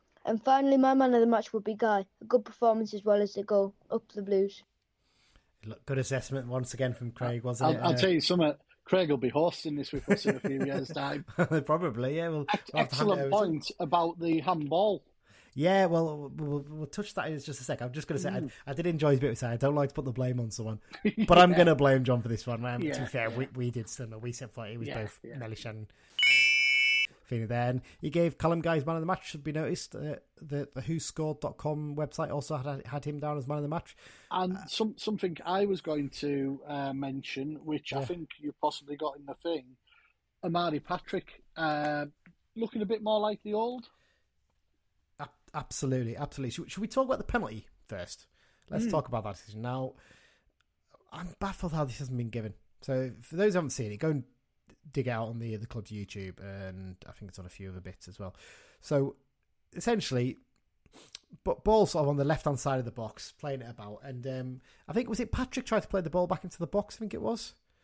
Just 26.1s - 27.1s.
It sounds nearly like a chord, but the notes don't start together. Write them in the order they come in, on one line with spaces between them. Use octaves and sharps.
F#7 C#7 D7 E7